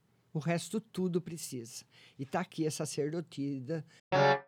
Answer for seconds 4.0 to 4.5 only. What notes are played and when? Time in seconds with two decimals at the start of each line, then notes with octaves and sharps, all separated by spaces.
4.12 F#3
4.15 C#3
4.17 G3